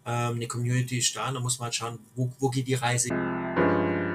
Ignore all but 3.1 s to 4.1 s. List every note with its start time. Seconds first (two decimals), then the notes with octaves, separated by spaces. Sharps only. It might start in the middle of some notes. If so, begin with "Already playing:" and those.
Already playing: C2 C3 F3 G#3
3.56 G2 F3 G#3 C#4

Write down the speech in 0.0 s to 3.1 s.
Ähm, eine Community ist da, da muss man halt schauen, wo, wo geht die Reise